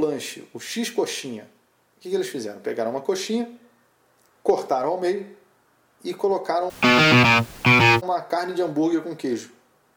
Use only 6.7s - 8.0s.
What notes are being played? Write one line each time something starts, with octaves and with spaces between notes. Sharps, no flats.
B2
D#3
B2
A#2
B2
A#2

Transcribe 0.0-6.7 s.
lanche, o X Coxinha. O que, que eles fizeram? Pegaram uma coxinha, cortaram ao meio e colocaram